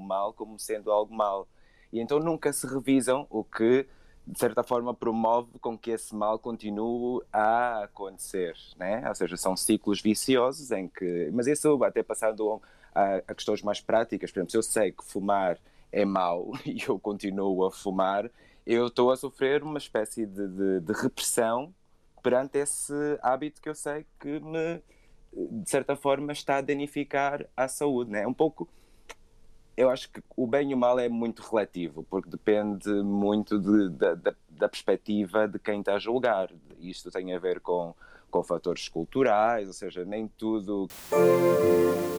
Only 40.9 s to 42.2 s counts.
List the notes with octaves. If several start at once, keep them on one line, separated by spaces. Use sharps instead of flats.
C3 F3 C4 F4 A4 C5 D5
G2 D3 F3 C4 F4